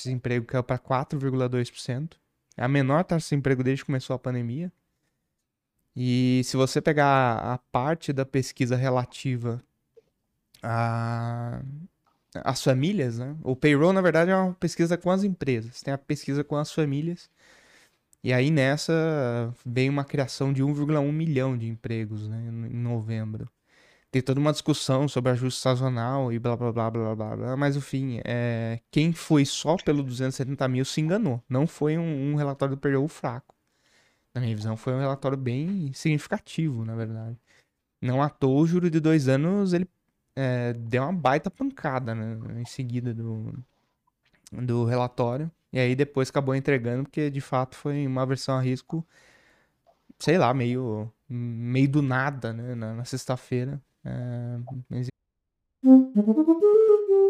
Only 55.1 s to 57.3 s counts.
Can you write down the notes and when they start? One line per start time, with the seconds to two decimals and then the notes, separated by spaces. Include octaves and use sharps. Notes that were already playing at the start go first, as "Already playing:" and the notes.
55.84 C4
56.15 G#3
56.26 A3
56.36 D#4
56.47 E4
56.61 G#4
56.75 A4
56.89 G#4
57.08 G4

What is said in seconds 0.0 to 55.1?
desemprego caiu para 4,2%. É a menor taxa de desemprego desde que começou a pandemia. E se você pegar a parte da pesquisa relativa a, as famílias, né? O payroll, na verdade, é uma pesquisa com as empresas. Tem a pesquisa com as famílias. E aí nessa vem uma criação de 1,1 milhão de empregos né, em novembro. Tem toda uma discussão sobre ajuste sazonal e blá blá blá blá blá, blá mas o fim, é, quem foi só pelo 270 mil se enganou. Não foi um, um relatório do payroll fraco. Na minha visão, foi um relatório bem significativo, na verdade. Não à toa, o juro de dois anos ele é, deu uma baita pancada né, em seguida do, do relatório. E aí depois acabou entregando, porque de fato foi uma versão a risco, sei lá, meio, meio do nada, né, na, na sexta-feira. É, mas